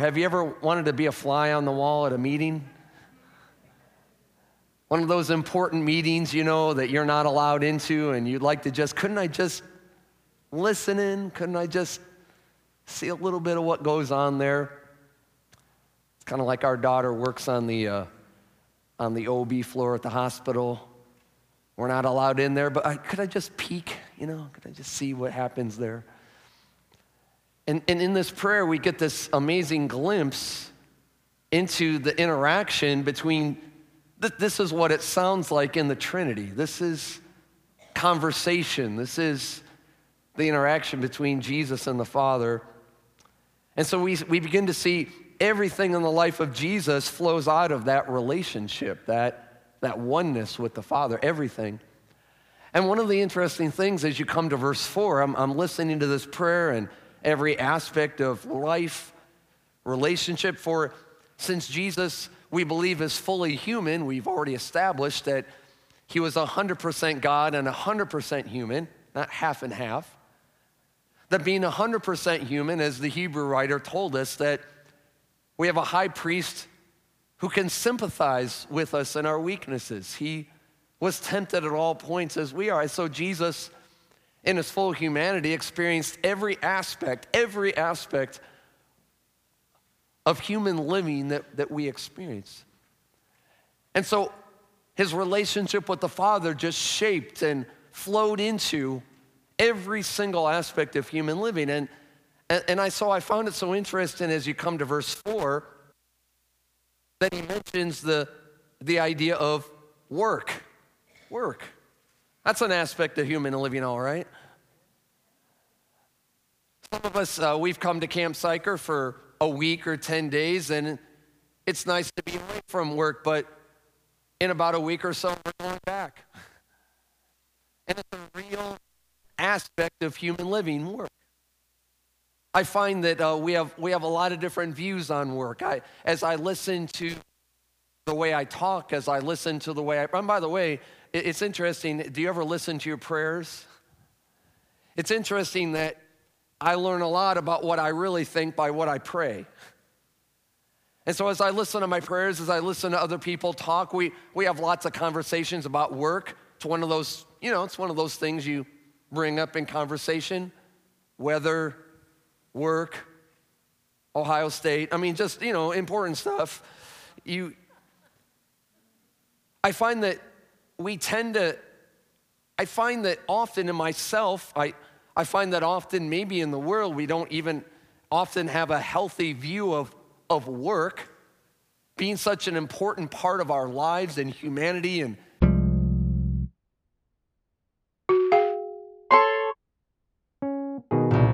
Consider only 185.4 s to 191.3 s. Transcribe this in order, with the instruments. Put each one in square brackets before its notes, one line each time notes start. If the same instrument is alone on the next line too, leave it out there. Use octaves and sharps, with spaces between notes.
[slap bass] C2 F3 G3 G#3
[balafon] F#4
G#4 F5 G5
[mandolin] A4 C#5 C6
[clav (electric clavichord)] C#4
B2 D#3 G#4
[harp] C2 A#2